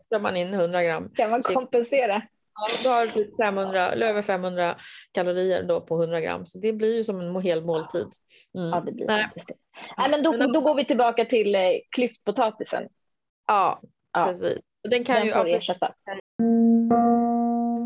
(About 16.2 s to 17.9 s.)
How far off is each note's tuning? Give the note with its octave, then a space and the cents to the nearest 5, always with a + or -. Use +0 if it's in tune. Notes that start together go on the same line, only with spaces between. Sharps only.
A#3 -20
A#3 +20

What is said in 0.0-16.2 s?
Då man in 100 gram. Kan man kompensera? Ja, då har du 500, över 500 kalorier då på 100 gram, så det blir ju som en hel måltid. Mm. Ja, det blir Nej. faktiskt det. Nej, men då, då går vi tillbaka till eh, klyftpotatisen. Ja, ja, precis. Den kan Den ju ersätta.